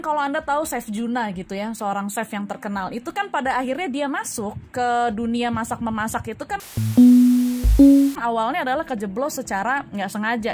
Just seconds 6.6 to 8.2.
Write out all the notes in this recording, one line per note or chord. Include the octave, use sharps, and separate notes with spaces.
A2
B3
G#1
C#4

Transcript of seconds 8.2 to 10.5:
awalnya adalah kejeblos secara nggak sengaja